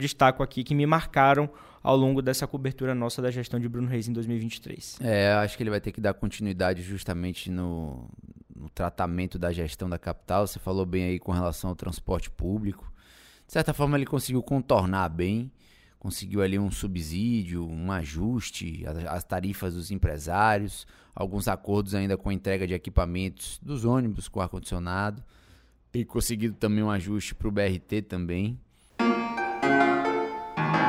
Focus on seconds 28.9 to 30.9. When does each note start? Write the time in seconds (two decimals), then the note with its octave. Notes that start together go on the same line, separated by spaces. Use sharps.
28.99 A#3
29.37 G5
29.62 C#3
29.80 F4
30.05 A4
30.57 D#2
30.74 C2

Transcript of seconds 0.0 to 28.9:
destaco aqui que me marcaram ao longo dessa cobertura nossa da gestão de Bruno Reis em 2023. É, acho que ele vai ter que dar continuidade justamente no, no tratamento da gestão da capital. Você falou bem aí com relação ao transporte público. De certa forma, ele conseguiu contornar bem, conseguiu ali um subsídio, um ajuste às tarifas dos empresários, alguns acordos ainda com a entrega de equipamentos dos ônibus com ar-condicionado. Tem conseguido também um ajuste para o BRT também.